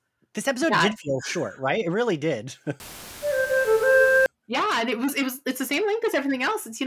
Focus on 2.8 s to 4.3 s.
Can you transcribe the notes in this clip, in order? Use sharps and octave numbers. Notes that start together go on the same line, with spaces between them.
D5
C5
C5
A4
A4
C5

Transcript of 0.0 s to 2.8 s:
this episode yeah. did feel short, right? It really did.